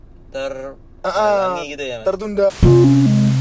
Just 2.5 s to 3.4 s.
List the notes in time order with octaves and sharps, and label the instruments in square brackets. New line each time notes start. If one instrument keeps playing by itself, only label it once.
[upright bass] C3 [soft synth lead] F4
[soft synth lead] C#4
G#3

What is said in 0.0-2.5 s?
ter halangi gitu ya mas? tertunda.